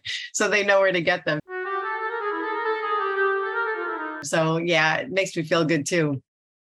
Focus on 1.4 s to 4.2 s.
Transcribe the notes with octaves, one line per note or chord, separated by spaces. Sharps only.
F#4
G4
A4
A4
A#4
G#4
E4
A4
A#4
A4
G#4
G4
G4
A4
A#4
A4
F4
E4
D#4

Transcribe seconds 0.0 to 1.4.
so they know where to get them.